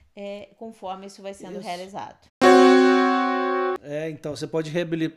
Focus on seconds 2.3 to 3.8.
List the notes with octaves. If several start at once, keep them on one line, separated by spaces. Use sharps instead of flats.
C4 F#4 C#5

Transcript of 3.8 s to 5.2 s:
É, então você pode reabilitar.